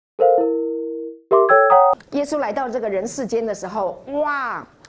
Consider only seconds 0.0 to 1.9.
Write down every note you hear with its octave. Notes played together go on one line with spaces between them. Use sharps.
A4 A#4 C5 F5
E4 A#4
G4 A#4 E5 C6 D6
A4 C#5 G5 E6 G#6
C#5 F#5 G5 A#5 D#6